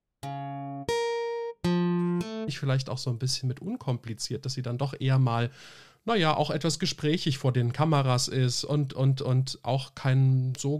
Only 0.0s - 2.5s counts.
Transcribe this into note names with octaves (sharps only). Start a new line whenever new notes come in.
C#3
A#4
F3
A3